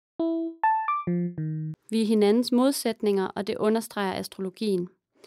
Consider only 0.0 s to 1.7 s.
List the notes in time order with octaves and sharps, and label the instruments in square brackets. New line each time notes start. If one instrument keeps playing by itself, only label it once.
[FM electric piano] E4
A5
D6
F3
D#3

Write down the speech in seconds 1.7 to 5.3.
Vi er hinandens modsætninger, og det understreger astrologien.